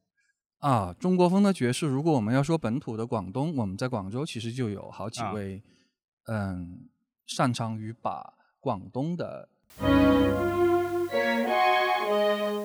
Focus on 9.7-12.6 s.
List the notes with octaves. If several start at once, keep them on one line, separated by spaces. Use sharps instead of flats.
G1 C#2 C#4 D#4 B4 D#5
F4
A#3 C#5 B6
F#4 D#5 G#5 C6 C#6
G#3 D#5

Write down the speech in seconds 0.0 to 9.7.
啊，中国风的爵士，如果我们要说本土的广东，我们在广州其实就有好几啊位，嗯，擅长于把广东的